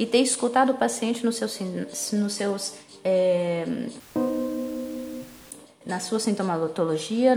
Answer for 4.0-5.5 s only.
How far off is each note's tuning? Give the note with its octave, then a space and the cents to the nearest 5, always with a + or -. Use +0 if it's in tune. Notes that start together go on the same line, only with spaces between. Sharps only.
B3 +0 D#4 +0 C5 +0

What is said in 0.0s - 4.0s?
ter escutado o paciente nos seus, nos seus, é,